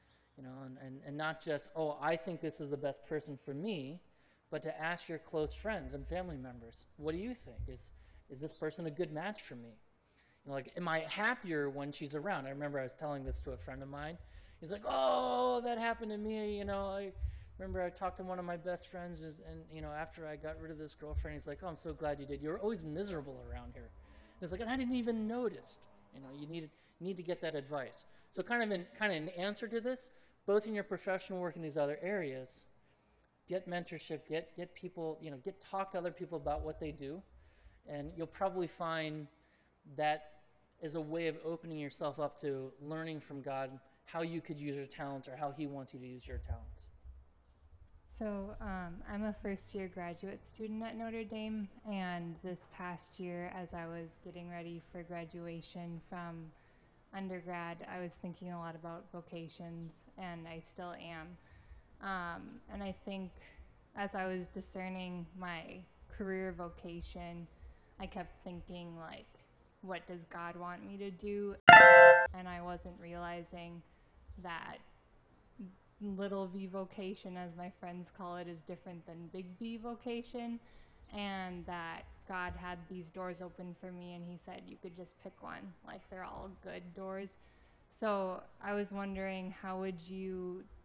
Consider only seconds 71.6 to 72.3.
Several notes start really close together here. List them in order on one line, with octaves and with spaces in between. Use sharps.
F5 A5 E5 C5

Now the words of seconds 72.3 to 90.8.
And I wasn't realizing that little V vocation, as my friends call it, is different than big V vocation. And that God had these doors open for me, and He said you could just pick one. Like they're all good doors. So I was wondering, how would you